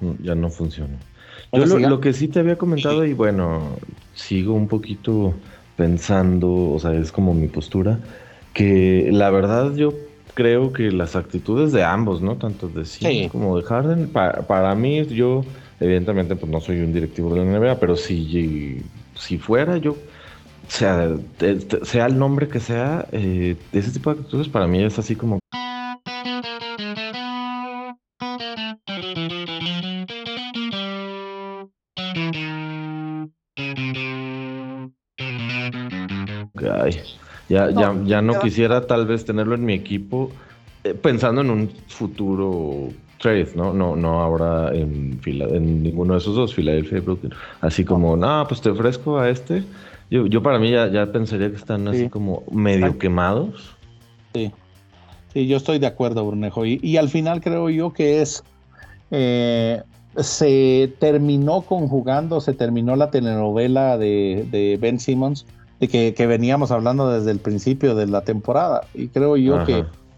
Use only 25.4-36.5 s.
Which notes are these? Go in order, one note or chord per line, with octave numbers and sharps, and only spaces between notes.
B3
B3
B3
A#3
A#3
G#3
A3
B3
B3
A#3
A3
G3
F3
F#3
E3
F3
E3
E3
F3
F#3
A#3
A#3
B3
A#3
G3
F#3
E3
D#3
C#3
C3
C3
C3
B2
A#2
B2
B2
F#2
G2
G#2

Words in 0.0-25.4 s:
Mm, ya no funciona. Yo lo, que sí te había comentado y bueno, sigo un poquito pensando, o sea, es como mi postura, que la verdad yo creo que las actitudes de ambos, ¿no? Tanto de sí, como de Harden, para, mí, yo, evidentemente, pues no soy un directivo de la NBA, pero si, si fuera yo, sea, sea el nombre que sea, eh, ese tipo de actitudes para mí es así como